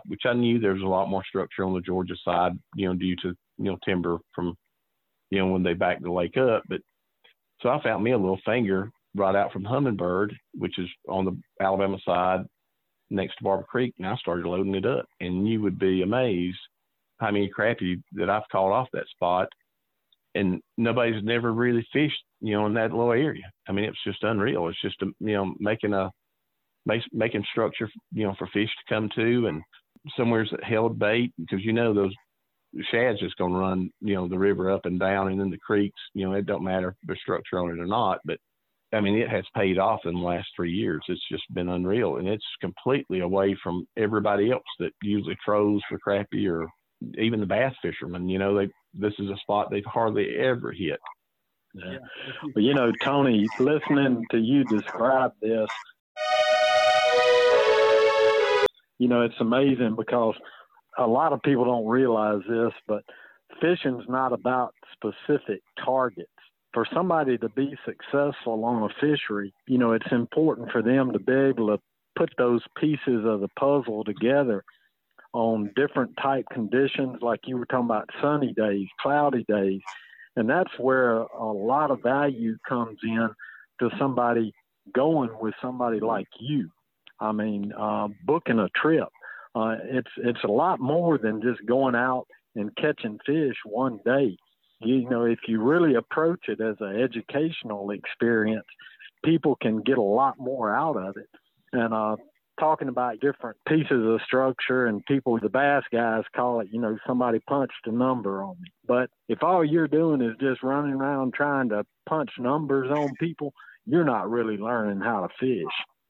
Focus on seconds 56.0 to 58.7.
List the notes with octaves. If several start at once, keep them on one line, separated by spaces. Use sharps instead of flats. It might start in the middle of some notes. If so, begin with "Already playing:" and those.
D#5 F#5
D#5 F#5
B4 D#5
A4 C#5
G#4 B4